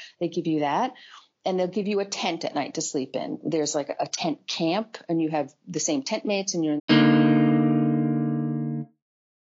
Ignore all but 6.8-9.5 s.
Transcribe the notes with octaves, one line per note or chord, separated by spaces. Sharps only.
D3 A#3 D#4